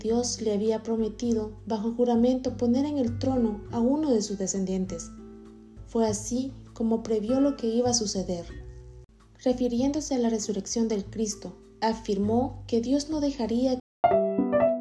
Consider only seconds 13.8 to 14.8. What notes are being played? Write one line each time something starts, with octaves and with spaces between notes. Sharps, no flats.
F5
G3 E5
B3
D5
E5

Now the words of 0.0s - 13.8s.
Dios le había prometido, bajo juramento, poner en el trono a uno de sus descendientes. Fue así como previó lo que iba a suceder. Refiriéndose a la resurrección del Cristo, afirmó que Dios no dejaría